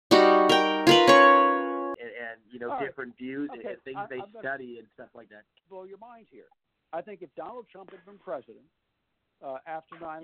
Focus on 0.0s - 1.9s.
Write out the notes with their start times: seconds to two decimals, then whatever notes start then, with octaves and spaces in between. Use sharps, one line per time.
0.11 G3 D#4 F#4
0.49 A#4 G5
0.87 F4 A#4 B4
1.07 C#4 C#5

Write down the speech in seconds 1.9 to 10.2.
and you know, All right. different views and, Okay, and things I- they I'm study and stuff like that. blow your mind here. I think if Donald Trump had been president uh, after 9